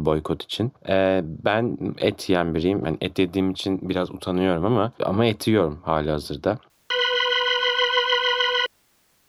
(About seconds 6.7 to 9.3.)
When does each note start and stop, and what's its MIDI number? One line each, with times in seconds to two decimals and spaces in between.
6.90 8.66 71
6.90 8.66 83
6.90 8.66 84